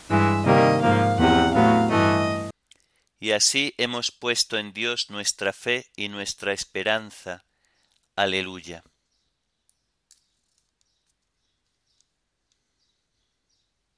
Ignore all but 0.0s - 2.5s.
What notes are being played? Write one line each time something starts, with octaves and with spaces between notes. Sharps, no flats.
G2 E3 G#3 E5
C3 D#3 G3 A#3 D#5
G#2 F3 A#3 F5
E2 C3 F3 F#5
A2 F#3 B3 F5
G2 E3 A3 D#5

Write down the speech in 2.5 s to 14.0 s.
Y así hemos puesto en Dios nuestra fe y nuestra esperanza, aleluya.